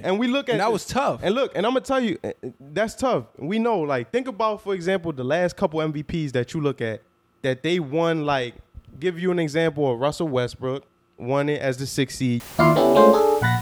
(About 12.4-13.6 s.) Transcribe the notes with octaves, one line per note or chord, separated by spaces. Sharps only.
D#2 E4 F4 D5 F5 C6
D3 B3 C#4 D4 E4 G4
G#3 A3 C#4 D4 F4 C5
D4 G#4 A4
A#1 F#5 B5 A6 A#6